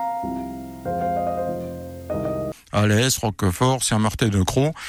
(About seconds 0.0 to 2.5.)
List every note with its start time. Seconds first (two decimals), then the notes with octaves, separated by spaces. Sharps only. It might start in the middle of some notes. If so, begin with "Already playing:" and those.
Already playing: F5 A#5
0.23 C2 C3 F3
0.85 F2 F3 G#3 C5 F5
1.00 C5 F5
1.16 D#5
1.27 D#5
1.37 C5
1.48 F1 F2 F3
2.09 C2 C3 D#3 G#3 D#5
2.25 D#5